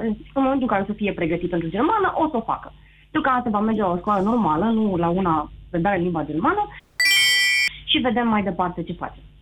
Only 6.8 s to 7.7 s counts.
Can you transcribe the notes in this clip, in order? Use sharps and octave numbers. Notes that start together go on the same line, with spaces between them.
B6
D7
G7
C#7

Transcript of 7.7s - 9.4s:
și vedem mai departe ce face.